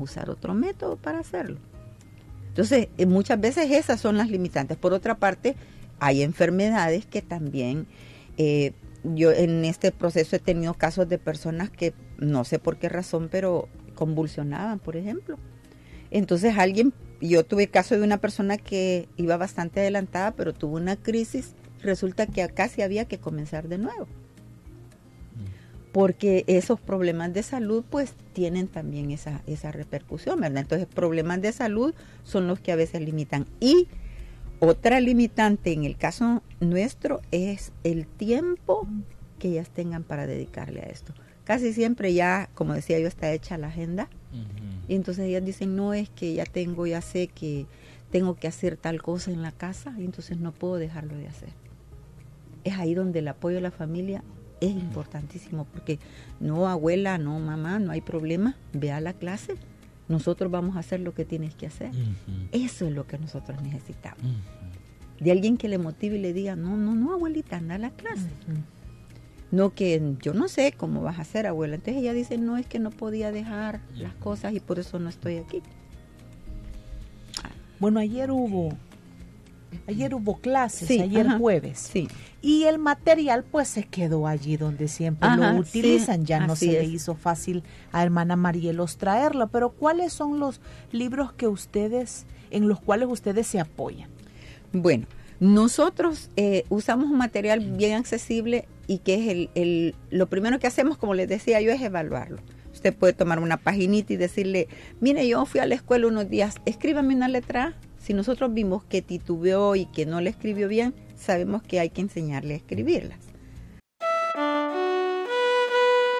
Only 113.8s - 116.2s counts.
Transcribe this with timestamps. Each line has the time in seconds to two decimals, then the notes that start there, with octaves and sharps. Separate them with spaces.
114.02 E5
114.37 D4
114.71 F#4
115.28 B4
115.71 B4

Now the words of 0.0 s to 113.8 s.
a usar otro método para hacerlo. Entonces, eh, muchas veces esas son las limitantes. Por otra parte, hay enfermedades que también, eh, yo en este proceso he tenido casos de personas que no sé por qué razón, pero convulsionaban, por ejemplo. Entonces alguien, yo tuve caso de una persona que iba bastante adelantada, pero tuvo una crisis resulta que casi había que comenzar de nuevo. Porque esos problemas de salud pues tienen también esa, esa repercusión, ¿verdad? Entonces problemas de salud son los que a veces limitan. Y otra limitante en el caso nuestro es el tiempo que ellas tengan para dedicarle a esto. Casi siempre ya, como decía yo, está hecha la agenda. Y entonces ellas dicen, no es que ya tengo, ya sé que tengo que hacer tal cosa en la casa y entonces no puedo dejarlo de hacer es ahí donde el apoyo de la familia es importantísimo, porque no abuela, no mamá, no hay problema, ve a la clase, nosotros vamos a hacer lo que tienes que hacer. Eso es lo que nosotros necesitamos. De alguien que le motive y le diga, no, no, no, abuelita, anda a la clase. No que yo no sé cómo vas a hacer, abuela. Entonces ella dice, no, es que no podía dejar las cosas y por eso no estoy aquí. Bueno, ayer hubo Ayer hubo clases, ayer jueves. Sí. Y el material pues se quedó allí donde siempre lo utilizan. ya no se le hizo fácil a hermana Marielos traerlo. Pero ¿cuáles son los libros que ustedes, en los cuales ustedes se apoyan? Bueno, nosotros eh, usamos un material bien accesible y que es el, el, lo primero que hacemos, como les decía yo, es evaluarlo. Usted puede tomar una paginita y decirle, mire, yo fui a la escuela unos días, escríbame una letra si nosotros vimos que titubeó y que no le escribió bien, sabemos que hay que enseñarle a escribirlas.